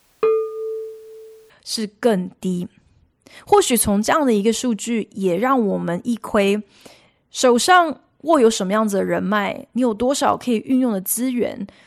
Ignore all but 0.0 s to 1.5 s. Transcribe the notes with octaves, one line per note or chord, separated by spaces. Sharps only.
A4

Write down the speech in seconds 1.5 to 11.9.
是更低。或许从这样的一个数据，也让我们一窥手上握有什么样子的人脉，你有多少可以运用的资源。